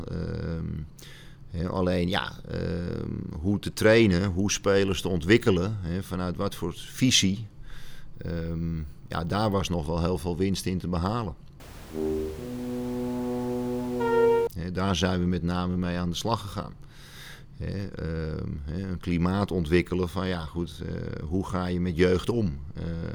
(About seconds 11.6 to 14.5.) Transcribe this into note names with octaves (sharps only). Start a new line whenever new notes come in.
D#2
B2
A#4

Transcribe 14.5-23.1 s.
daar zijn we met name mee aan de slag gegaan. Ehm, een klimaat ontwikkelen van ja goed, eh, hoe ga je met jeugd om? Uh,